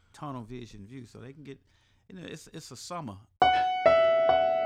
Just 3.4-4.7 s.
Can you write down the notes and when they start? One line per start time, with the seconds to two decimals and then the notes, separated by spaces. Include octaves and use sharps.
3.42 F#5
3.86 E5
4.29 F#5